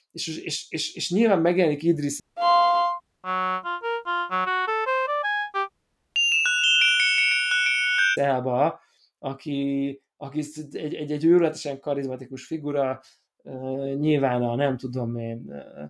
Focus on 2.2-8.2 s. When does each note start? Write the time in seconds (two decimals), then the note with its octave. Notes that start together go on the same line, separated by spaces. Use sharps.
2.38 F5 C6
3.26 F#3
3.65 F4
3.83 A#4
4.06 F4
4.31 F#3
4.46 F#4
4.67 A4
4.87 C5
5.08 D5
5.24 G#5
5.54 G4
6.16 F7
6.32 E7
6.46 F#6
6.64 G7
6.81 D7
7.00 C#7
7.18 C#7
7.31 D7
7.51 F#6
7.66 D7
7.98 G6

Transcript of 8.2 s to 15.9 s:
Elba, aki, aki egy, egy, egy őrületesen karizmatikus figura, nyilván a nem tudom én,